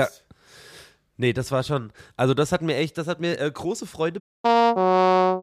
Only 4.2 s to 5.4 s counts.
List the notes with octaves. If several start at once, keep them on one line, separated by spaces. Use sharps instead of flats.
A#3
F#3